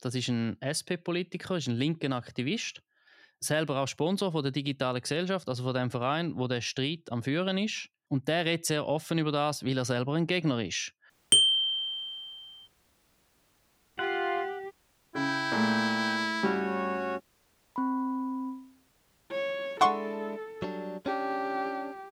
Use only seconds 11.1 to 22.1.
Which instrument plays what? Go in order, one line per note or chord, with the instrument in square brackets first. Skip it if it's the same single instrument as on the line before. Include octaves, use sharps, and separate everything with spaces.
[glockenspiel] G7
[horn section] F4 [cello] G4 [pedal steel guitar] F#5
[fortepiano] C#3 [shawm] E4 [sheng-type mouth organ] G5 G6
[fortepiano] A#2 [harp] A3 G#4
[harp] G2 [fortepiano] G3 [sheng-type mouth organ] C#4 F#4 C#5
[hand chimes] C4 B5
[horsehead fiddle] C#5
[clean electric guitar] G#3 D4 E4 [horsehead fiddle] A4 [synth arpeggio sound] F#5 C6 C#6
[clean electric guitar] F#3 G3 D4
[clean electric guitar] C#4 D4 [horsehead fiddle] G4